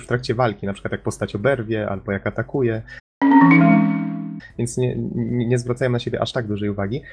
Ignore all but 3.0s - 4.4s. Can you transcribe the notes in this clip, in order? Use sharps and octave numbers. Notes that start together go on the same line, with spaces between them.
C#4
C4
E3
D#4
G#3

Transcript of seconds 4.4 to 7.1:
więc nie, nie, nie zwracają na siebie aż tak dużej uwagi.